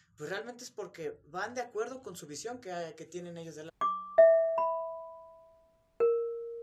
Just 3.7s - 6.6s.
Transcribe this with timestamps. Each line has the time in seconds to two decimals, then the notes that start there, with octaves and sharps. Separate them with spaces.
3.81 D6
4.18 E5
4.58 B5
6.00 A#4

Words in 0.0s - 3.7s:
pues realmente es porque van de acuerdo con su visión que, que tienen ellos del